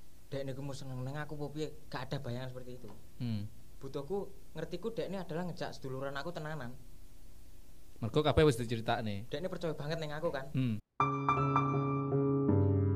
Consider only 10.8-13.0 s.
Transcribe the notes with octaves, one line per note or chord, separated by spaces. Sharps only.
C#3 D6
D6
C#3 E6
D6
C#3
C#3
G2